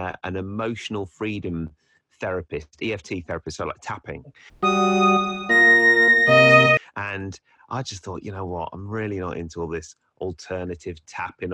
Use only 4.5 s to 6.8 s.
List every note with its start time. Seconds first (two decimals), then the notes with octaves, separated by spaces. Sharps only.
4.63 G3 F#4 D#6
5.49 A#3 F4 A#6
6.28 C3 A#3 D#5